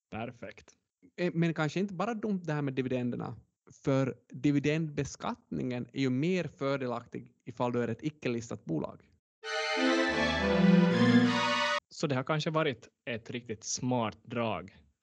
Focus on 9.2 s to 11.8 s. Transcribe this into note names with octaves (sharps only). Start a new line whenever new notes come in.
A4 D#5 G5 F#6 C7
C4 E4 A4 C5 A6 B6
D#2 D5 E5 G#5 A5 C#6
F3 G3 B4
A#2 A#3 B3 C6 G#6 A6
D5 A#5 B5 C#6 D#6 F#6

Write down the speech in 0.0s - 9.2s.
Perfekt. Eh, men kanske inte bara dumt det här med dividenderna, för dividendbeskattningen är ju mer fördelaktig ifall du är ett icke-listat bolag.